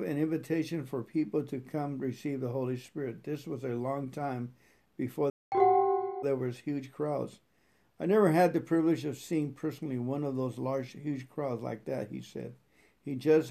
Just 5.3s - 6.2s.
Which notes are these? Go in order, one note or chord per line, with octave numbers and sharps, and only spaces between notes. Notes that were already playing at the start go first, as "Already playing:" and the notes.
F#4 G4 F#5 G5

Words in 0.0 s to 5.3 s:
an invitation for people to come receive the Holy Spirit. This was a long time before